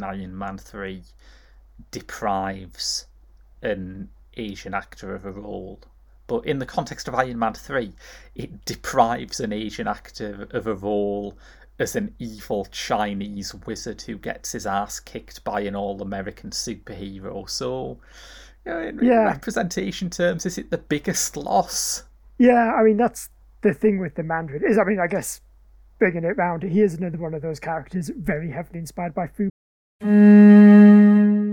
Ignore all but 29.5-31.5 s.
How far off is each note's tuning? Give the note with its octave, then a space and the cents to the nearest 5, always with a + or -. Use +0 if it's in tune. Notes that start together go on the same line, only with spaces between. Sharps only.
G#3 -5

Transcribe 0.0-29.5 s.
Iron Man 3 deprives an Asian actor of a role. But in the context of Iron Man 3, it deprives an Asian actor of a role as an evil Chinese wizard who gets his ass kicked by an all American superhero. So, you know, in Yeah. representation terms, is it the biggest loss? Yeah, I mean that's the thing with the Mandarin is. I mean, I guess bringing it round, he is another one of those characters very heavily inspired by Fu